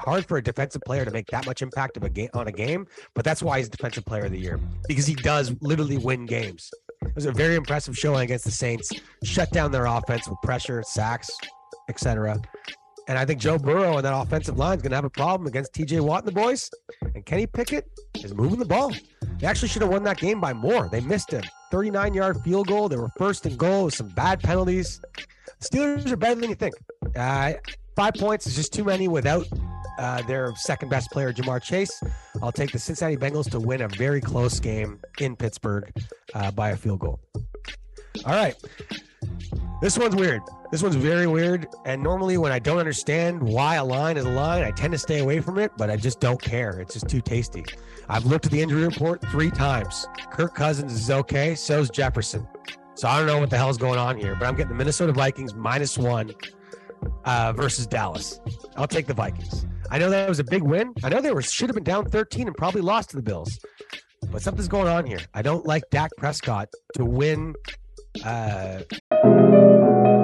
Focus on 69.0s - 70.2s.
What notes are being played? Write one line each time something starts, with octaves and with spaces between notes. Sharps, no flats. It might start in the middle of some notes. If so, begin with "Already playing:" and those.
D#5
C3 F3 G#3 E5
D#5
D5
B2 G#3
D#5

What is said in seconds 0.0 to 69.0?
hard for a defensive player to make that much impact of a on a game. But that's why he's defensive player of the year because he does literally win games. It was a very impressive showing against the Saints. Shut down their offense with pressure, sacks, etc. And I think Joe Burrow and that offensive line is going to have a problem against TJ Watt and the boys. And Kenny Pickett is moving the ball. They actually should have won that game by more. They missed a 39 yard field goal. They were first and goal with some bad penalties. Steelers are better than you think. Uh, five points is just too many without uh, their second best player, Ja'Marr Chase. I'll take the Cincinnati Bengals to win a very close game in Pittsburgh uh, by a field goal. All right. This one's weird. This one's very weird. And normally, when I don't understand why a line is a line, I tend to stay away from it, but I just don't care. It's just too tasty. I've looked at the injury report three times. Kirk Cousins is okay. So's Jefferson. So I don't know what the hell's going on here, but I'm getting the Minnesota Vikings minus one uh, versus Dallas. I'll take the Vikings. I know that was a big win. I know they were should have been down 13 and probably lost to the Bills, but something's going on here. I don't like Dak Prescott to win uh,